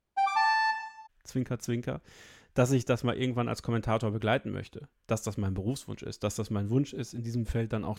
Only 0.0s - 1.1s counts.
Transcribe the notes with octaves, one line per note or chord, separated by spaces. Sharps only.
G5
D6
A5